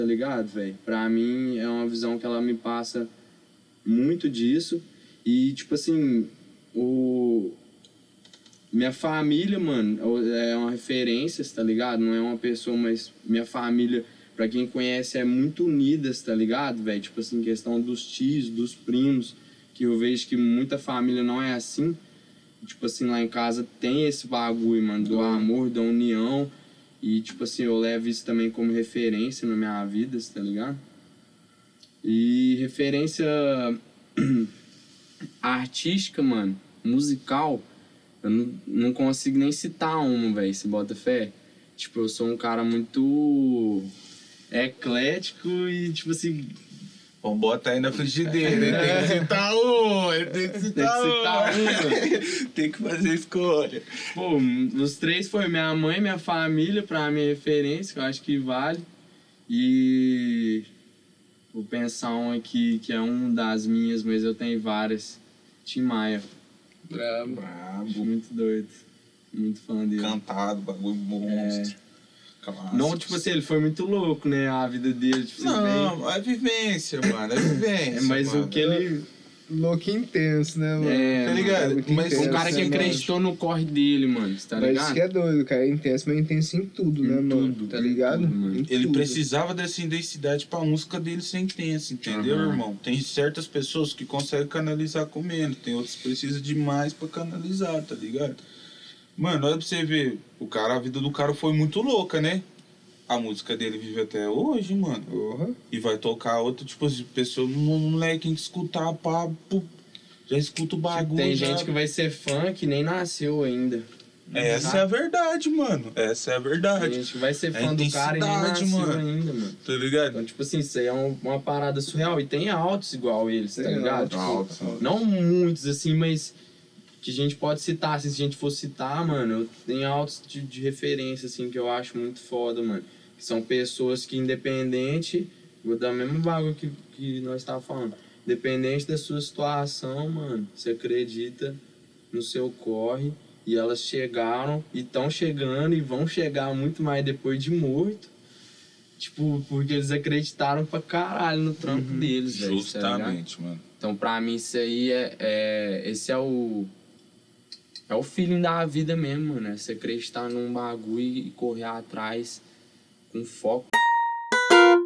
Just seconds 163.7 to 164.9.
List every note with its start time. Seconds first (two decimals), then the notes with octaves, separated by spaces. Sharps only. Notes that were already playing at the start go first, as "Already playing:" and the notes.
163.73 A#5
164.32 B4
164.50 F4 A#4 B4 F5